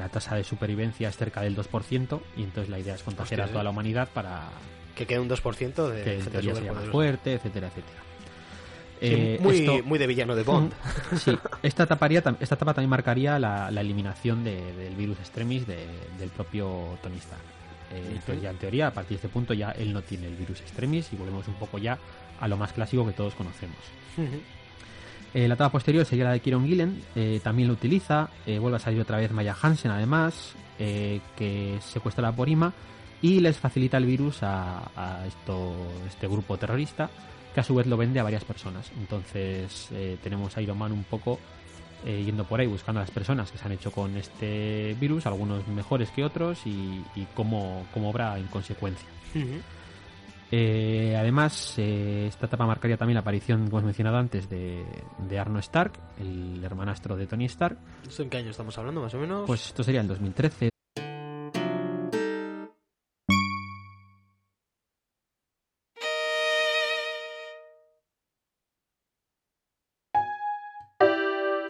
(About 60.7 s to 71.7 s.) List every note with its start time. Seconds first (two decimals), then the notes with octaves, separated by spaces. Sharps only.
60.97 D3
61.54 C3 F3 F#3 D4
62.12 G3 D#4 A4
63.29 G2 C#6 D7
65.98 A#4 D#5
70.15 G#5
71.00 E4 G4 D5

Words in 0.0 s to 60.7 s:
la tasa de supervivencia es cerca del 2% y entonces la idea es contagiar Hostia, a toda la humanidad para Que queda un 2% de que en gente más fuerte, etcétera, etcétera. Sí, Eh, muy, esto- muy de villano de Bond. Sí, esta, taparía, esta etapa también marcaría la, la eliminación de- del virus extremis de- del propio Tony Stark. Eh, entonces ya en teoría, a partir de este punto ya él no tiene el virus extremis y volvemos un poco ya a lo más clásico que todos conocemos. Ujú. Eh, la etapa posterior sería la de Kieron Gillen, eh, también lo utiliza, eh, vuelve a salir otra vez Maya Hansen además, que secuestra a Porima y les facilita el virus a, a esto, este grupo terrorista, que a su vez lo vende a varias personas. Entonces tenemos a Iron Man un poco yendo por ahí buscando a las personas que se han hecho con este virus, algunos mejores que otros y, y cómo, cómo obra en consecuencia. Eh, además, eh, esta etapa marcaría también la aparición, como hemos mencionado antes, de, de Arno Stark, el hermanastro de Tony Stark. ¿Esto en qué año estamos hablando, más o menos? Pues esto sería el 2013,